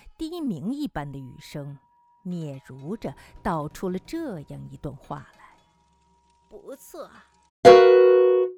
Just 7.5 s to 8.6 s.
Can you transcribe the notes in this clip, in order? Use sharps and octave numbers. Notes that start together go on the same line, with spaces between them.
F#4 A#4 B4 F5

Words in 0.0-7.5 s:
低鸣一般的语声，嗫嚅着道出了这样一段话来。不错，